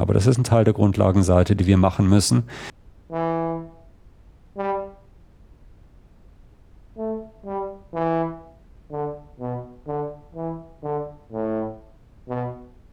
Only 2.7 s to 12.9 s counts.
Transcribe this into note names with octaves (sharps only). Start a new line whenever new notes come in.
E3
G3
A3
G3
E3
D3
B2
D3
E3
D3
A2
B2